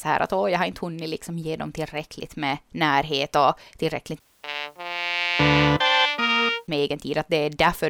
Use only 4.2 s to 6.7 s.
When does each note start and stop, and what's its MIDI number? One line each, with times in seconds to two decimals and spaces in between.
4.44 4.65 50
4.78 5.75 53
5.39 5.76 38
5.39 5.76 50
5.39 5.76 71
5.80 6.13 62
5.80 6.05 72
5.80 6.05 79
5.80 6.05 81
6.19 6.48 58
6.19 6.55 70
6.19 6.48 87